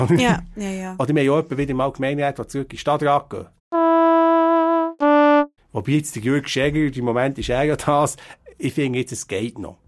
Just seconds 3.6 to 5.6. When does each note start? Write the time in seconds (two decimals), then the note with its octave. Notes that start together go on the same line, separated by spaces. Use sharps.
3.74 E4
5.02 D4